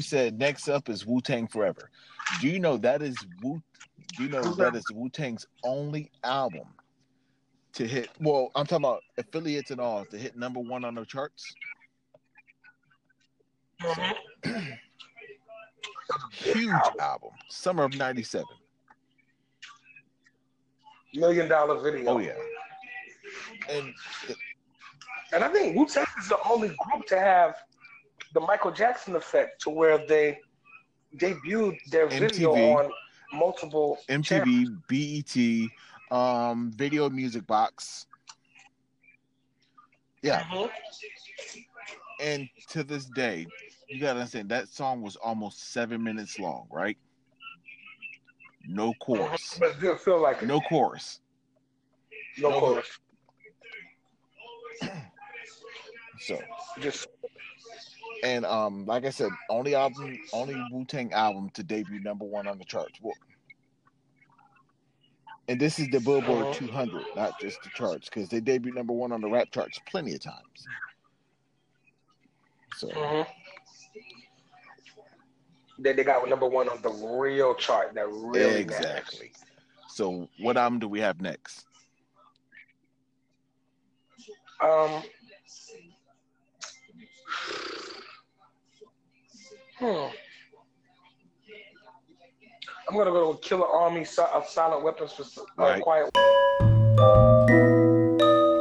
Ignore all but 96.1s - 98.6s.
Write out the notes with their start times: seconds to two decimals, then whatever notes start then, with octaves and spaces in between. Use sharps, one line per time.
96.15 C#5 B5 G#6
96.60 A2
96.98 C5 D#5 G5 D6
97.15 A#2
97.48 B3 E4 A#6 B6
98.20 D5 D#6